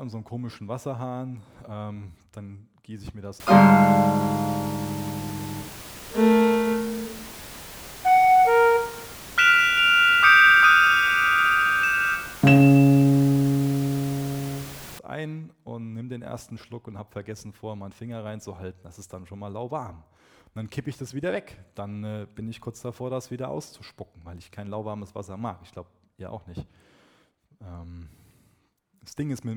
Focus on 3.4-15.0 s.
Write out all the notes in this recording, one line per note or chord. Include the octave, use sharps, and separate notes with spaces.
G#2 D3 G3 F4 F5 D#6
A3 A#4
F#5
A#4
F6 F#6 B6 D7 E7 F7
D7 F7
D6 D#6 G6 C#7 D7
D6 D#6 F#6 D#7
E7
C#3 E7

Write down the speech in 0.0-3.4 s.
haben so einen komischen Wasserhahn. Ähm, dann gieße ich mir das